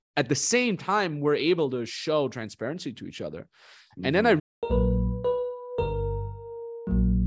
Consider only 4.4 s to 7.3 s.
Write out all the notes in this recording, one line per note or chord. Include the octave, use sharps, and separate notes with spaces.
A#4
A#1 A#2 F#3 B4
B4
G1 G2 D3 A#4
A#1 A#2 F#3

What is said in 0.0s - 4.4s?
at the same time, we're able to show transparency to each other. And then I Mhm.